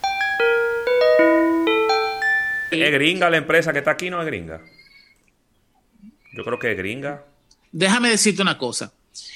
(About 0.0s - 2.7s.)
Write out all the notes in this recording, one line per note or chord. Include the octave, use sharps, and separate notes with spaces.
G5
G#6
A#4
B4
D#5
E4
A4
G5
A6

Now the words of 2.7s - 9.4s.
es, es gringa la empresa que está aquí, no es gringa. Yo creo que es gringa. Déjame decirte una cosa.